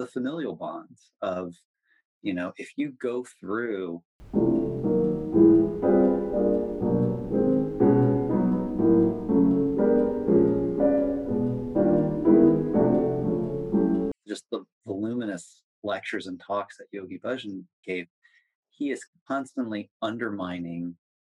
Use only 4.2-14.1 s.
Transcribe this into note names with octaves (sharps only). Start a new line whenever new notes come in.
C3 E3 A3 D4 F4
D#3 F#3 A#3 D#4
A2 E3 G#3
G3 C4 F4 G#4 B4
G3 A#3 D4 F4 G#4
B2 F#3 A#3 D4 G4
D#3 G#3 C4
B2 G#3 C#4 F#4
F#3 B3 D#4
A2 F#3 A#3 D#4 F#4
C#3 F#3 A3 C#4
G#3 B3 D4 G4 A#4
A#2 F3 G#3 C#4
G#3 C#4 F#4 B4 D5
B2 G#3 B3
D#3 G3 A#3 D4 F4
D#3 G#3 B3 E4
C3 F3 A3 D4 F#4
C#3 F3 A3 C#4
F#3 A3 C#4 E4 G4